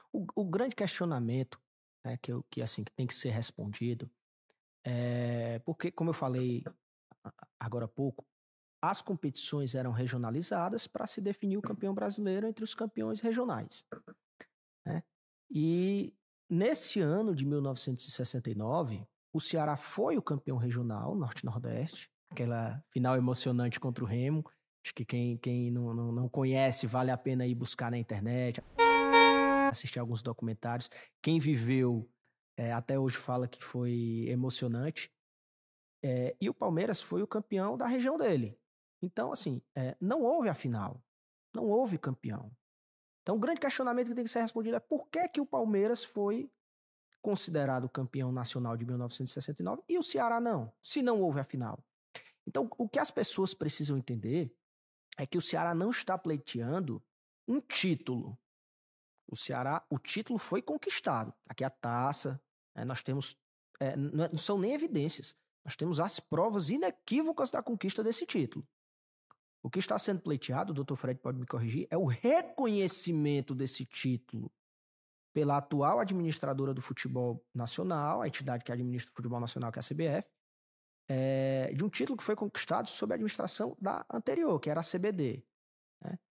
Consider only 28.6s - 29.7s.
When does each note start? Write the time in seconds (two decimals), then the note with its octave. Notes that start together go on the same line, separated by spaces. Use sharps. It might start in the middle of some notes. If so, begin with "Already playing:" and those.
28.79 C#4 A#4
29.13 A#4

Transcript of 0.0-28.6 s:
O, o, grande questionamento né, que, eu, que, assim, que tem que ser respondido é porque, como eu falei agora há pouco, as competições eram regionalizadas para se definir o campeão brasileiro entre os campeões regionais. Né? E nesse ano de 1969, o Ceará foi o campeão regional, Norte-Nordeste, aquela final emocionante contra o Remo. Acho que quem, quem não, não, não, conhece, vale a pena ir buscar na internet,